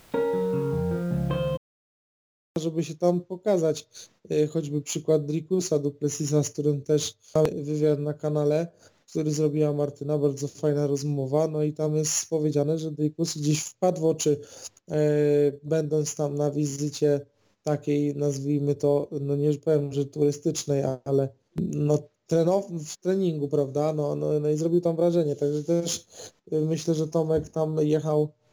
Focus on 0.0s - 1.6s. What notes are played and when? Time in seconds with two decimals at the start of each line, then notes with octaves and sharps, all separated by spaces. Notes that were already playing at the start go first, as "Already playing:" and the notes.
0.14 C#4 A#4
0.33 F#3
0.53 C#3
0.72 F2
0.91 F3
1.11 C#2
1.30 D#3 C5